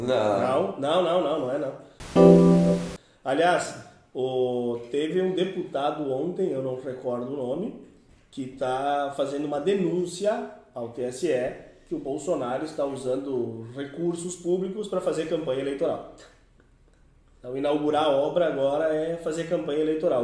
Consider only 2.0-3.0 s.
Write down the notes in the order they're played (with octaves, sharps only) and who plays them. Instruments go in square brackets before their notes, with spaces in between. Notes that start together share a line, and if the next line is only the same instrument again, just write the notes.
[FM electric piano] F3 C4 E4 G4 B4 D5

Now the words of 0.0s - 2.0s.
Não, não, não, não, não é não.